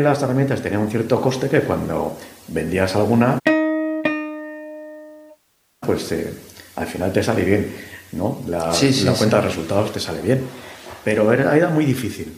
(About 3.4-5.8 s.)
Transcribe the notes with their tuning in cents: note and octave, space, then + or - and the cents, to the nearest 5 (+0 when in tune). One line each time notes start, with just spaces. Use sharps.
D#4 +15
D#4 -35